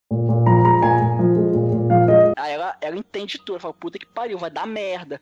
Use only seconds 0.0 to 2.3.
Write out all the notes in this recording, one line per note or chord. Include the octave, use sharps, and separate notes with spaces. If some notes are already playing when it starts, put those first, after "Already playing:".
A#2
A#2
F3 A#5
G#3 A#5
A#2 G#5
A#2
F3
G#3
A#2
A#2
F3 F5
G#3 D#5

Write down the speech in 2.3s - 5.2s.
Aí ela, ela entende tudo, ela fala, puta que pariu, vai dar merda.